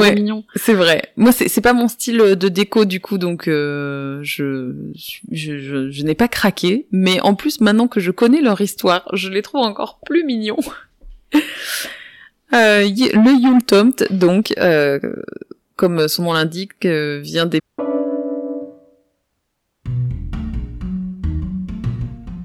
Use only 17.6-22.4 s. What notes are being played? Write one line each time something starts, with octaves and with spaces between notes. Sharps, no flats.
C#4 D4 B4 C#5 D5 E5
B2
D#1
D2
A#1
F#3
D#2
F#3
A3
A#2
A#3
F3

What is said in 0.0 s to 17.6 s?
Ouais. trop mignons. C'est vrai. Moi, c'est pas mon style de déco du coup, donc euh, je je, je, je n'ai pas craqué. Mais en plus, maintenant que je connais leur histoire, je les trouve encore plus mignons. Euh, le Yultomt, donc, euh, comme son nom l'indique, euh, vient des